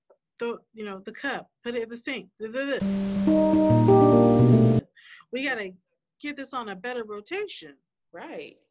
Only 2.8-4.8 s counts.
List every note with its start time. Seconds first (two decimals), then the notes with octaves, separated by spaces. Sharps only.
2.81 G3
3.16 G3
3.27 D#4
3.53 D#4
3.70 A#2
3.88 G4
4.01 D4
4.13 A#3
4.39 B2
4.53 A3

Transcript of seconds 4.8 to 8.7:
We gotta get this on a better rotation. Right.